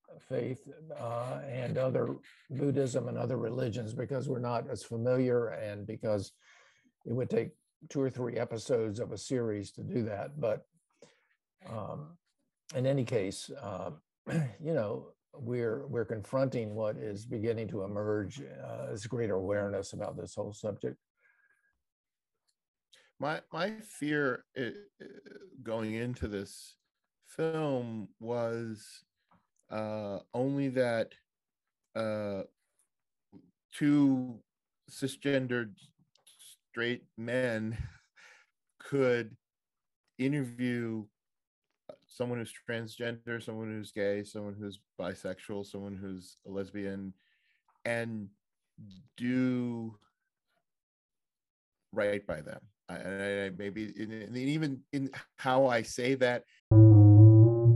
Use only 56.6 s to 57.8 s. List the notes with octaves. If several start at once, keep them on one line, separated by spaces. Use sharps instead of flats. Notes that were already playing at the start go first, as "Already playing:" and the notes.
A2
G#2
A2
A#2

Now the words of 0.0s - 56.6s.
faith uh, and other Buddhism and other religions because we're not as familiar and because it would take two or three episodes of a series to do that. But um, in any case, uh, you know, we're we're confronting what is beginning to emerge uh, as greater awareness about this whole subject. My my fear uh, going into this film was uh, only that uh, two cisgendered straight men could interview someone who's transgender, someone who's gay, someone who's bisexual, someone who's a lesbian, and do right by them. And I, maybe in, even in how I say that,